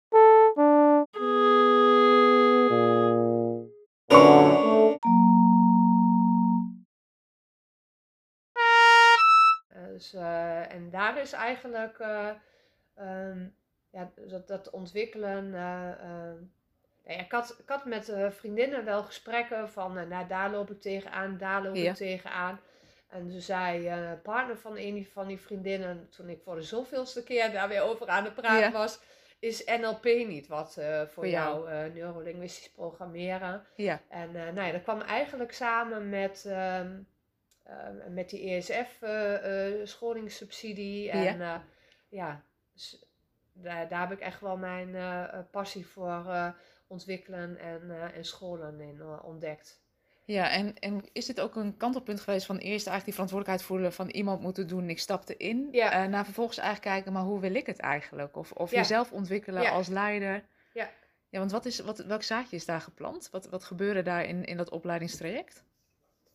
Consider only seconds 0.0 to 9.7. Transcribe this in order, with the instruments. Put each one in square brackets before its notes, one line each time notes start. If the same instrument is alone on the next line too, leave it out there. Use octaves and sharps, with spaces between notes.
[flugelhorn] A4
D4
[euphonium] B3 [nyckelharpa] G#4
[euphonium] A#2
[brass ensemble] F#2 A#2 D3 [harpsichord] C#4 D4 A#4 [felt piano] B4 C#6
[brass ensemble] A3
[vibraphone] F#3 A#3 A#5
[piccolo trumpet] A#4
E6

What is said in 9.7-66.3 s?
dus, en daar is eigenlijk um, ja, dat, dat ontwikkelen. Ja, ik, had, ik had met vriendinnen wel gesprekken van, nou, daar loop ik tegenaan, daar loop ja. ik tegenaan. En toen zei partner van een van die vriendinnen, toen ik voor de zoveelste keer daar weer over aan het praten was, is NLP niet wat eh, voor, Voor jou, eh, neurolinguistisch programmeren. Ja. En eh, nou ja, dat kwam eigenlijk samen met, ehm, ehm, met die ESF-scholingssubsidie. en Ja. ja, daar, daar heb ik echt wel mijn passie voor ontwikkelen en, en scholen in ontdekt. Ja, en, en is dit ook een kantelpunt geweest van eerst eigenlijk die verantwoordelijkheid voelen van iemand moet het doen, ik stapte in. Ja. eh, naar vervolgens eigenlijk kijken, maar hoe wil ik het eigenlijk? Of, of Ja. jezelf ontwikkelen Ja. als leider. Ja. Ja, want wat is, wat, welk zaadje is daar geplant? Wat, wat gebeurde daar in, in dat opleidingstraject?